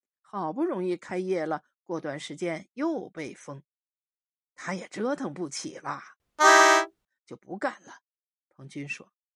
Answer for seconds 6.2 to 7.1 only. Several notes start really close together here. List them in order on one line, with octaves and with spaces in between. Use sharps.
D#4 G4 E4